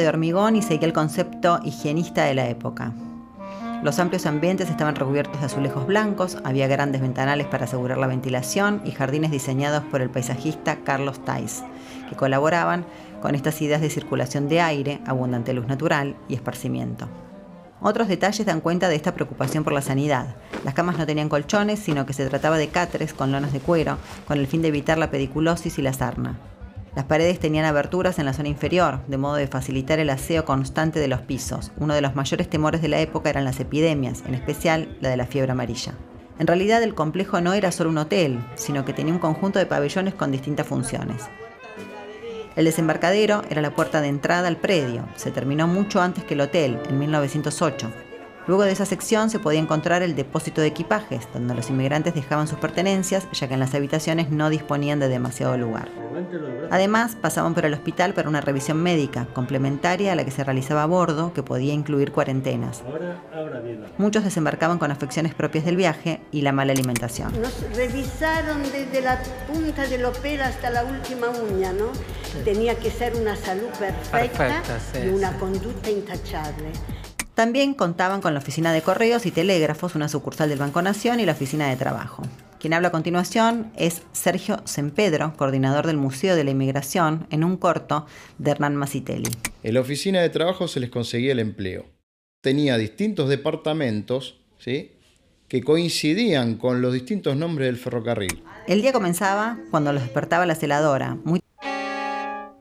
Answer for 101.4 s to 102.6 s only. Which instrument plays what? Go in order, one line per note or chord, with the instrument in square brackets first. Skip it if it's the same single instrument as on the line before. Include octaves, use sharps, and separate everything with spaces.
[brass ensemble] G#3 D5 G#5 [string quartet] C#4 G4